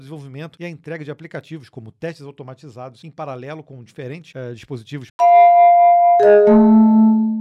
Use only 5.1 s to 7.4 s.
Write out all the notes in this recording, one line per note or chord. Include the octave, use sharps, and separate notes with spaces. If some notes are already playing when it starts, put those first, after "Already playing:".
F5 B5
G#4 D#5
A3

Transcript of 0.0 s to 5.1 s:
desenvolvimento e a entrega de aplicativos, como testes automatizados em paralelo com diferentes eh, dispositivos,